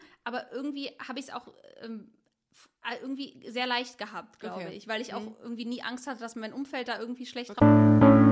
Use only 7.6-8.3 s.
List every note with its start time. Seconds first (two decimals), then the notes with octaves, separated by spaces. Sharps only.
7.61 A2 D4
8.01 A2 C#4